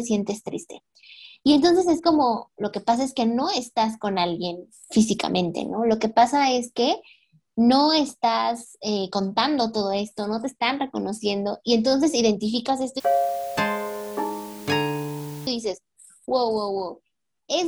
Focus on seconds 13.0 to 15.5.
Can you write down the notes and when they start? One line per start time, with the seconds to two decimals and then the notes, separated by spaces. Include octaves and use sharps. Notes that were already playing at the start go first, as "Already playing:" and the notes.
13.05 G#4 C#5 F5
13.57 G#3 C5 A5
14.17 D#4 E4 G#4
14.68 D3 G#5 A#5